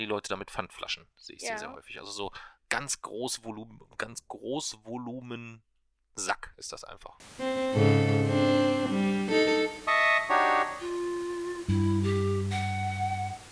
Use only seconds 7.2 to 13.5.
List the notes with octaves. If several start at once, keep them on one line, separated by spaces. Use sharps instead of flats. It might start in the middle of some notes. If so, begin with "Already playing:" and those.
C4
G#2 C#3 A4
C4 D4
G3
D#4 A4
D#5 E5 A5 C#6 D#6
D4 D#4 F#4 G4 C#5
F4
G2 E4
G4
F#5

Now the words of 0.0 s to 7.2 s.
die Leute damit Pfandflaschen, sehe ich Ja. sehr, sehr häufig. Also so ganz groß Volumen, ganz groß Volumen Sack ist das einfach,